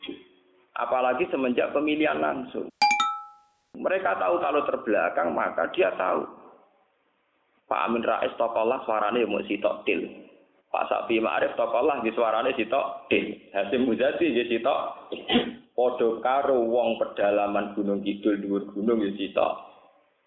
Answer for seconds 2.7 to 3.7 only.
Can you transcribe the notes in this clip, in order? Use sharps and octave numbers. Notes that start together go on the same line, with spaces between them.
G#5
D7
E6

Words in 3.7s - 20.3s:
Mereka tahu kalau terbelakang maka dia tahu Pak Amin Rais tokolah suarane mau sitok til. Pak Sapi Ma'arif tokolah di suarane sitok til. Hasim Muzadi ya sitok Podo karo wong pedalaman Gunung Kidul dhuwur gunung ya sitok.